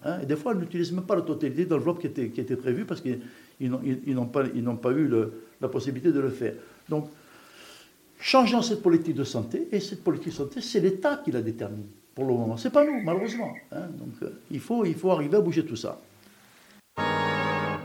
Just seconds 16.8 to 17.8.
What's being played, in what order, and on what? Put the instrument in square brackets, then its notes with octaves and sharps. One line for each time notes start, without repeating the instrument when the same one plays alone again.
[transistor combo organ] G2 D#3 G#3 [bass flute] B3 [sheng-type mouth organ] A#4 A#5 [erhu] C#5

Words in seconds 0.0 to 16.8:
Hein. Des fois, elle n'utilise même pas la totalité de l'enveloppe qui était, qui prévue parce qu'ils n'ont pas, eu la possibilité de le faire. Donc, changeons cette politique de santé, et cette politique de santé, c'est l'État qui la détermine pour le moment. C'est pas nous, malheureusement. Hein. Donc, euh, il faut arriver à bouger tout ça.